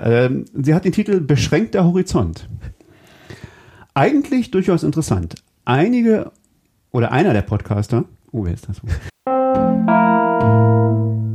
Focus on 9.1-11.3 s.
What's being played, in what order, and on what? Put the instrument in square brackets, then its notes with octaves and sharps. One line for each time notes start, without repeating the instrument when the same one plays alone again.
[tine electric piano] C4
[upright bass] F3 A3
[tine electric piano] A#3 E4 A#4
[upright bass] A2